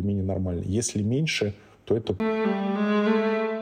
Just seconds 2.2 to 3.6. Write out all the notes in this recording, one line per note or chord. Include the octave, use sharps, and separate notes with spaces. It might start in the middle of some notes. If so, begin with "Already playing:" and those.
Already playing: A3
G3
G#3
A3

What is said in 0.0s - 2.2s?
менее нормально. Если меньше, то это